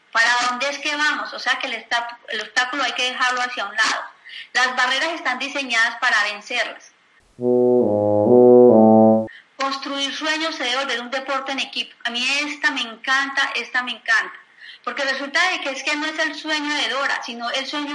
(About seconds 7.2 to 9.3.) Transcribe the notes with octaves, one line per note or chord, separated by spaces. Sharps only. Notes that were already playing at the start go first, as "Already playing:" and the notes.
B2
G#2
B2
A2